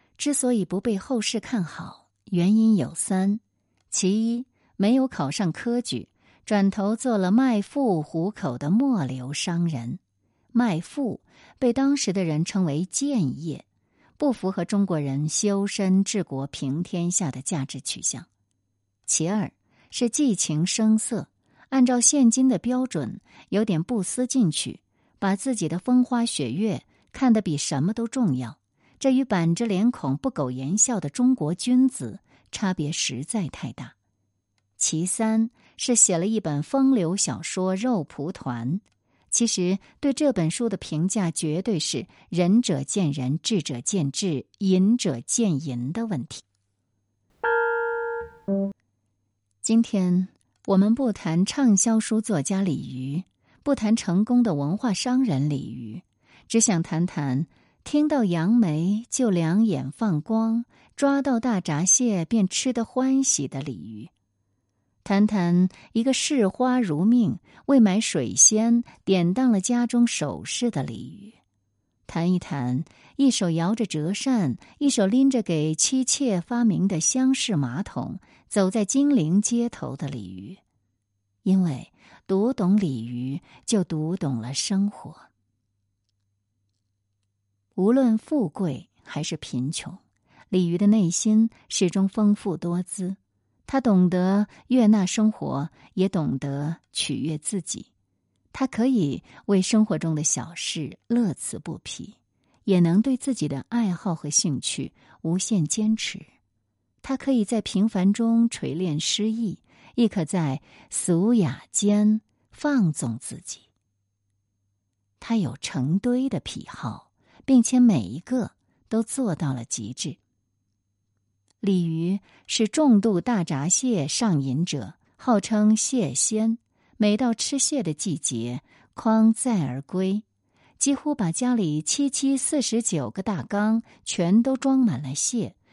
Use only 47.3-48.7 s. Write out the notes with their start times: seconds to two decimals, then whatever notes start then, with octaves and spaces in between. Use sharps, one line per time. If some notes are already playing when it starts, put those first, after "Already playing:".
47.44 A#4 A5 A#5 F6 G6 G#6
48.48 G3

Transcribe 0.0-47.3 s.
之所以不被后世看好。原因有三：其一，没有考上科举，转头做了卖赋糊口的末流商人。卖赋被当时的人称为贱业，不符合中国人修身治国平天下的价值取向。其二是寄情声色，按照现今的标准，有点不思进取，把自己的风花雪月看得比什么都重要。这与板着脸孔、不苟言笑的中国君子差别实在太大。其三是写了一本风流小说《肉蒲团》，其实对这本书的评价绝对是“仁者见仁，智者见智，隐者见淫”的问题。